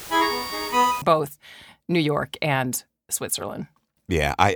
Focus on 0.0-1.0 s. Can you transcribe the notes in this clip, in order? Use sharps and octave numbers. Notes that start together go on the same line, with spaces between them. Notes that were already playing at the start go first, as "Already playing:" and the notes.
E4 G#4 G#5 B5
A#5 C#6
B3
D#4 G#4
B3 B5 D#6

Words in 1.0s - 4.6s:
both New York and Switzerland. Yeah, I,